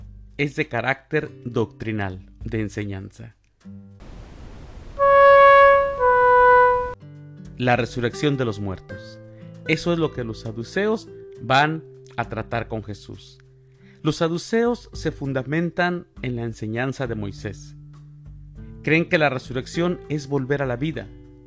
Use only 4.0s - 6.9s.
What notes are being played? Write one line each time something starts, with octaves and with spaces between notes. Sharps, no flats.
C#5
B4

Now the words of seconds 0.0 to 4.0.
es de carácter doctrinal, de enseñanza